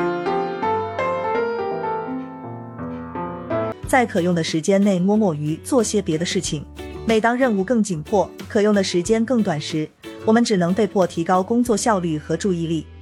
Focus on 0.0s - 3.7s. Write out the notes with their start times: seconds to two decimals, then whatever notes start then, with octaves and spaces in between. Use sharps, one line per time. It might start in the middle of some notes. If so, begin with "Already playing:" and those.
Already playing: D3 F3 F4
0.26 F3 G4
0.62 G2 A4
0.98 F3 C5
1.24 A4
1.34 A3 A#4
1.59 G4
1.71 E3
1.83 A4
2.06 C4
2.43 A#2
2.78 E2
3.15 F3
3.50 A2 E4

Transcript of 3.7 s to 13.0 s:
在可用的时间内摸摸鱼，做些别的事情。每当任务更紧迫，可用的时间更短时，我们只能被迫提高工作效率和注意力。